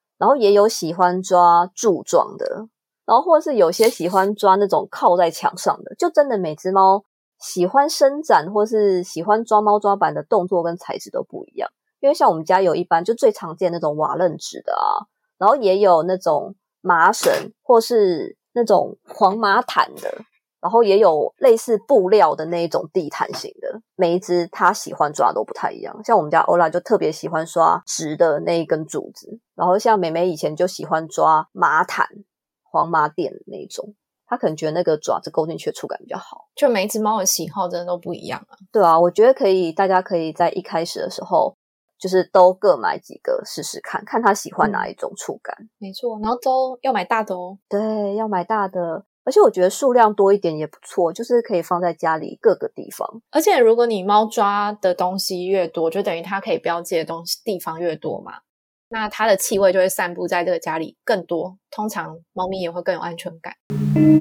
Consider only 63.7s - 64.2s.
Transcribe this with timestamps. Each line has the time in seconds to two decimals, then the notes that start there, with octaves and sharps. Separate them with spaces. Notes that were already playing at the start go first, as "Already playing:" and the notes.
Already playing: D3 G#3
63.96 D3 G#3 D#4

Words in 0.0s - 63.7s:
然后也有喜欢抓柱状的，然后或是有些喜欢抓那种靠在墙上的，就真的每只猫喜欢伸展或是喜欢抓猫抓板的动作跟材质都不一样。因为像我们家有一般就最常见那种瓦楞纸的啊，然后也有那种麻绳或是那种黄麻毯的，然后也有类似布料的那一种地毯型的。每一只它喜欢抓都不太一样，像我们家欧拉就特别喜欢抓直的那一根柱子，然后像美美以前就喜欢抓麻毯、黄麻垫那一种。他可能觉得那个爪子勾进去的触感比较好，就每一只猫的喜好真的都不一样啊。对啊，我觉得可以，大家可以在一开始的时候，就是都各买几个试试看，看他喜欢哪一种触感。没错，然后都要买大的哦。对，要买大的，而且我觉得数量多一点也不错，就是可以放在家里各个地方。而且如果你猫抓的东西越多，就等于它可以标记的东西地方越多嘛，那它的气味就会散布在这个家里更多，通常猫咪也会更有安全感。